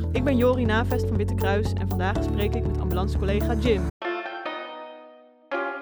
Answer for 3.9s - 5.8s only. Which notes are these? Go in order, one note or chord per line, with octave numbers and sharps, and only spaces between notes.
A3 F4
G5
B3 D#4 D#5
C#4 F4 G4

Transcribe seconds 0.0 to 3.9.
Ik ben Jori Navest van Witte Kruis en vandaag spreek ik met ambulancecollega Jim.